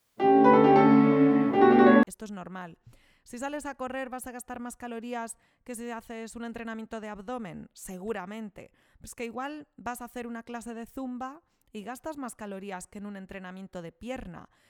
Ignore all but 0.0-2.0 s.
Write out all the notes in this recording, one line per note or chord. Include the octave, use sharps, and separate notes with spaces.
D3 A3 C#4 G4
B4
A4
G4
A4
B2 A3 D4 G4
F#4
G4
F#4
C#5